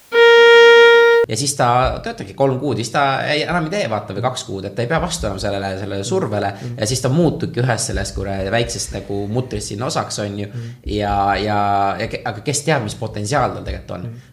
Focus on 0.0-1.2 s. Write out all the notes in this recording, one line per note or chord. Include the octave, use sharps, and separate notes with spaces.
A#4